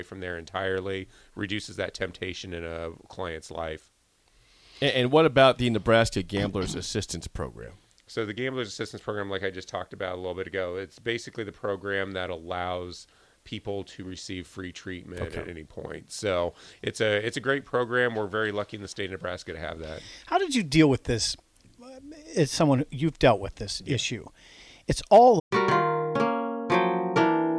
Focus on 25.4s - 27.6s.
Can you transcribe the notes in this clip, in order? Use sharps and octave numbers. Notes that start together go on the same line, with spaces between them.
G3 F#4 A#4
D#3 F4
A#3 C#4
F3 F#3 G5
E3 D4 A#4